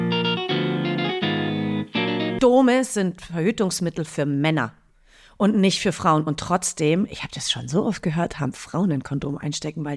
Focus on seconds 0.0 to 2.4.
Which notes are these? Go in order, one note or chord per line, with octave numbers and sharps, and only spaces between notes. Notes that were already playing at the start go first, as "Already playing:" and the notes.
Already playing: A#2 F3 A#3
A#4
A#4
F#4
D2 D3 F3 B3 F#4
F4
F4
G#4
F#4
G#2 D#3 G#3 B3 F4
A#2 F#3 A#3 D4
D4
D#4